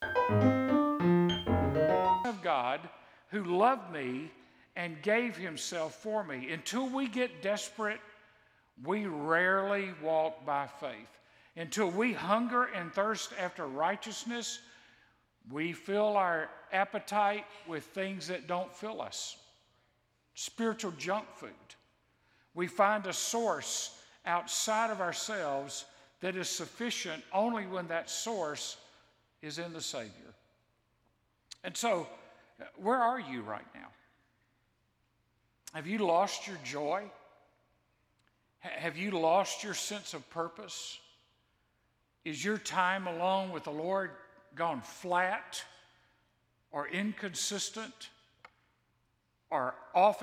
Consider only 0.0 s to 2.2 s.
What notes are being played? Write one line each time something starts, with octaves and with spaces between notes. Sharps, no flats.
G6
B4
G#2
C4
D4
F3
G7
F1
C#3
D#3
F#3
A#5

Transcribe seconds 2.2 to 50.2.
of God who loved me and gave himself for me. Until we get desperate, we rarely walk by faith. Until we hunger and thirst after righteousness, we fill our appetite with things that don't fill us spiritual junk food. We find a source outside of ourselves that is sufficient only when that source is in the Savior. And so, uh, where are you right now? Have you lost your joy? Have you lost your sense of purpose? Is your time alone with the Lord gone flat or inconsistent or off